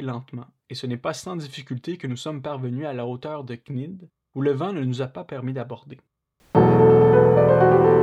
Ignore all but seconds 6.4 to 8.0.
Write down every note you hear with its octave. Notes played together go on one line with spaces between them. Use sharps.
E1 E2 B2 F#3 A3 A4
A4
A4
A4
B4
D5
C5
F#4
G4
A4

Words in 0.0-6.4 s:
lentement, et ce n'est pas sans difficulté que nous sommes parvenus à la hauteur de Cnide, où le vent ne nous a pas permis d'aborder.